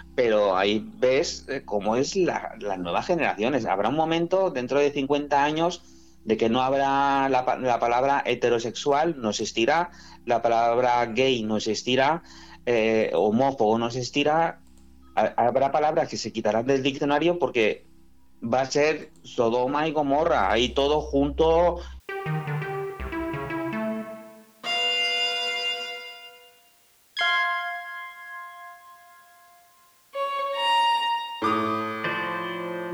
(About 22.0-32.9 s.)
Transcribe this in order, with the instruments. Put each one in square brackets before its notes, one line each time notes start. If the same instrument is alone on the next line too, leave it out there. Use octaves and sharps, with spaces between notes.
[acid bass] G4
D#3
D3
G4
C2
E4
C#3
E4
A3
[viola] B4 F5
[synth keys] F5 C6 G#6
[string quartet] C#5
A#5
[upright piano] A2 D6 D#6
[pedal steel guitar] F3 C5 D5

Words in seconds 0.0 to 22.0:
pero ahí ves eh, cómo es la, las nuevas generaciones. Habrá un momento dentro de 50 años de que no habrá la, palabra heterosexual, no existirá, la palabra gay no existirá, eh, homófobo no existirá, habrá palabras que se quitarán del diccionario porque va a ser Sodoma y Gomorra, ahí todo junto